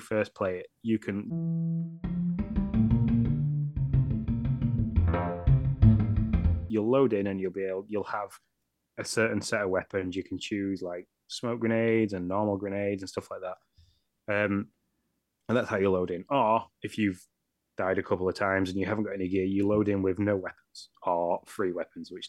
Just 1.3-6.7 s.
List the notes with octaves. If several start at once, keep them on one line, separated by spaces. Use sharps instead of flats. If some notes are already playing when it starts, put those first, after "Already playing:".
Already playing: E3
F3
G3
G3
A2
A#2
A#2
D3
C3
C3
A2
A#2
C3
A#2
A2
F2
E2
F2
C3
C3
A2
G2
A2
F2
F2